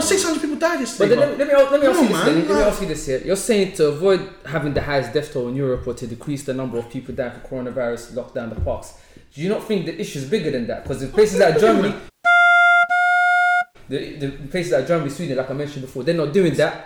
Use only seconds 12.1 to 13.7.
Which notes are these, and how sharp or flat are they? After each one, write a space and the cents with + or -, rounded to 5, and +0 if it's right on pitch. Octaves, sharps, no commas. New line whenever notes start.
F5 +5
F5 +40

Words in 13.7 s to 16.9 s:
the, the places like Germany, Sweden, like I mentioned before, they're not doing that.